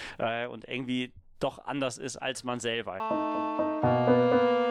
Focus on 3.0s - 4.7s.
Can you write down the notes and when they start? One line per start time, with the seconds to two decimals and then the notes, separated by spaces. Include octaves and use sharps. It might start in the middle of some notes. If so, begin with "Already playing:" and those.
Already playing: A3
3.11 D#4
3.35 D#4
3.59 D#4
3.83 B2 A#3
4.07 B3
4.32 B3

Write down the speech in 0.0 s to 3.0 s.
äh, und irgendwie doch anders ist als man selber.